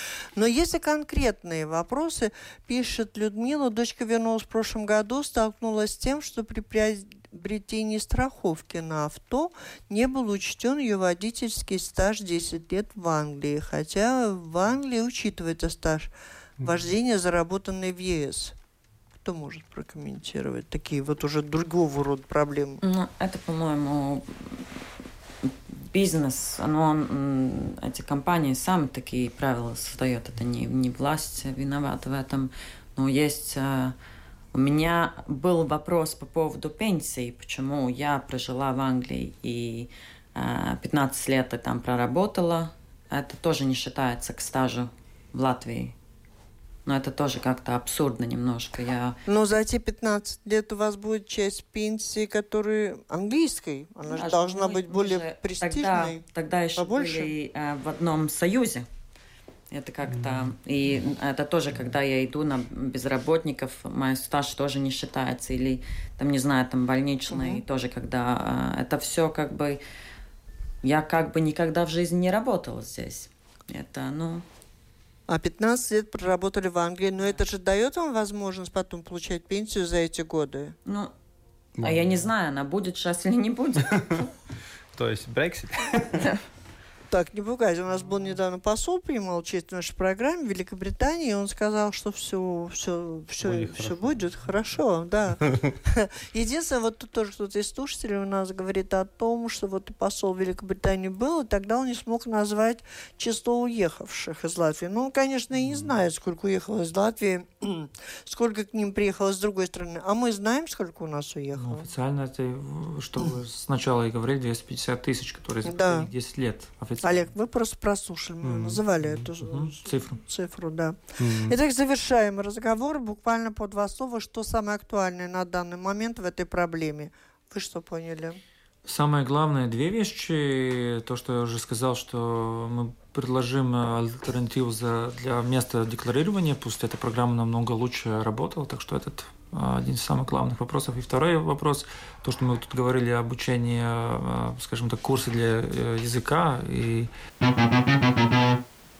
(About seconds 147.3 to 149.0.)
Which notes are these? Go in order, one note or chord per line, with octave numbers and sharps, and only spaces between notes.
B2
A#2
B2
C#3
B2
A#2
B2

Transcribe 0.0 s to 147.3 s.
Но если конкретные вопросы, пишет Людмила, дочка вернулась в прошлом году, столкнулась с тем, что при приобретении страховки на авто не был учтен ее водительский стаж 10 лет в Англии, хотя в Англии учитывается стаж вождения, заработанный в ЕС. кто может прокомментировать такие вот уже другого рода проблемы? Ну, это, по-моему, бизнес, но эти компании сами такие правила создают. Это не, не власть виновата в этом. Но есть... Э, у меня был вопрос по поводу пенсии, почему я прожила в Англии и 15 э, лет и там проработала. Это тоже не считается к стажу в Латвии. Но это тоже как-то абсурдно немножко. Я... Но за эти 15 лет у вас будет часть пенсии, которая английской. Она же должна быть более же... престижной. Тогда, тогда еще побольше. были э, в одном союзе. Это как-то... Mm-hmm. И это тоже, когда я иду на безработников, мой стаж тоже не считается. Или, там, не знаю, там больничный, mm-hmm. тоже когда... Э, это все как бы... Я как бы никогда в жизни не работала здесь. Это, ну... А 15 лет проработали в Англии, но это же дает вам возможность потом получать пенсию за эти годы? Ну, а я не знаю, она будет сейчас или не будет. То есть Brexit? Так, не пугайся. У нас был недавно посол, принимал участие в нашей программе в Великобритании, и он сказал, что все, все, все, будет все хорошо. будет хорошо, да. Единственное, вот тут тоже кто-то из слушателей у нас говорит о том, что вот посол Великобритании был, и тогда он не смог назвать число уехавших из Латвии. Ну, он, конечно, и не знает, сколько уехало из Латвии, сколько к ним приехало с другой стороны. А мы знаем, сколько у нас уехало? Ну, официально это, что вы сначала и говорили, 250 тысяч, которые за да. 10 лет официально. Олег, вы просто прослушали, мы mm-hmm. называли эту mm-hmm. цифру. Цифру, да. Mm-hmm. Итак, завершаем разговор. Буквально по два слова, что самое актуальное на данный момент в этой проблеме. Вы что поняли? Самое главное, две вещи. То, что я уже сказал, что мы предложим альтернативу за, для места декларирования. Пусть эта программа намного лучше работала, так что этот а, один из самых главных вопросов. И второй вопрос, то, что мы тут говорили об учении, а, скажем так, курсы для э, языка, и,